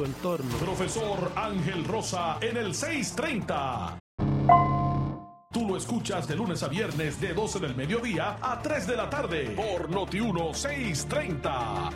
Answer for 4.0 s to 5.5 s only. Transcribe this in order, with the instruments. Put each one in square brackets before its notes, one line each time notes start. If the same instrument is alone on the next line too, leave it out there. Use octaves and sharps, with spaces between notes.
[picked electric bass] F1 G#2 C#3
[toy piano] F5 C6